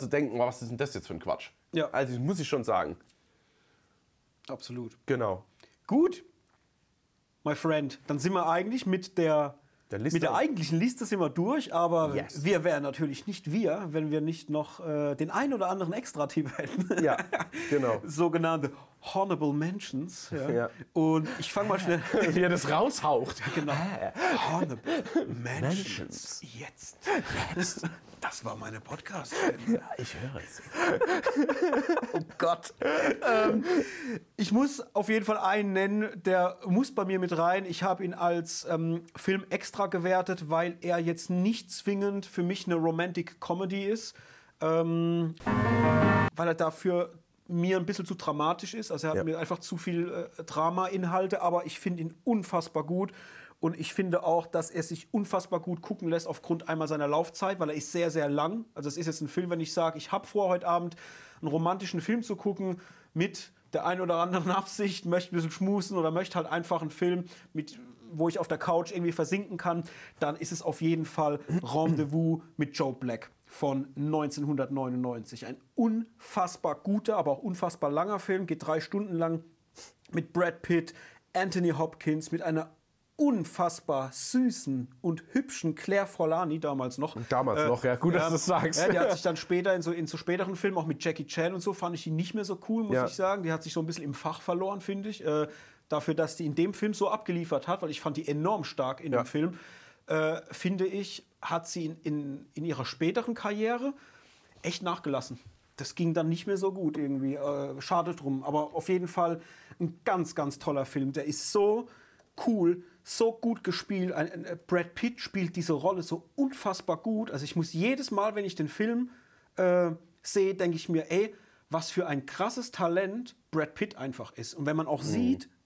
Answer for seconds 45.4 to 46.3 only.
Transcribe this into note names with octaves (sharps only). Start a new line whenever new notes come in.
G#2 B2
B2 A#3
A#2 D#3
G#2 G3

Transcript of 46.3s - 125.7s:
weil er dafür mir ein bisschen zu dramatisch ist. Also er hat ja. mir einfach zu viel äh, Drama-Inhalte, aber ich finde ihn unfassbar gut. Und ich finde auch, dass er sich unfassbar gut gucken lässt aufgrund einmal seiner Laufzeit, weil er ist sehr, sehr lang. Also es ist jetzt ein Film, wenn ich sage, ich habe vor, heute Abend einen romantischen Film zu gucken mit der einen oder anderen Absicht, möchte ein bisschen schmusen oder möchte halt einfach einen Film, mit, wo ich auf der Couch irgendwie versinken kann, dann ist es auf jeden Fall Rendezvous mit Joe Black von 1999. Ein unfassbar guter, aber auch unfassbar langer Film, geht drei Stunden lang mit Brad Pitt, Anthony Hopkins, mit einer unfassbar süßen und hübschen Claire Forlani damals noch. Damals äh, noch, ja, gut, dass du das sagst. Ja, die hat sich dann später in so, in so späteren Filmen, auch mit Jackie Chan und so, fand ich die nicht mehr so cool, muss ja. ich sagen. Die hat sich so ein bisschen im Fach verloren, finde ich. Äh, dafür, dass die in dem Film so abgeliefert hat, weil ich fand die enorm stark in ja. dem Film, äh, finde ich, hat sie in, in, in ihrer späteren Karriere echt nachgelassen das ging dann nicht mehr so gut irgendwie. Äh, schade drum. Aber auf jeden Fall ein ganz, ganz toller Film. Der ist so cool, so gut gespielt. Ein, ein, äh, Brad Pitt spielt diese Rolle so unfassbar gut. Also ich muss jedes Mal, wenn ich den Film äh, sehe, denke ich mir, ey, was für ein krasses Talent Brad Pitt einfach ist. Und wenn man auch mhm. sieht,